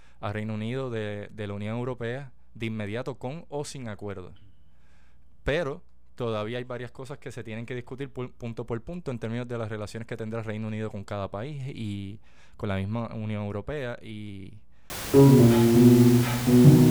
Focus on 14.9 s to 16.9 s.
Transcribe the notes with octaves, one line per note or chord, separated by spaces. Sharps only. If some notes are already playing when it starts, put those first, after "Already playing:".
C#3
B2
A#2
B2
B2
D#3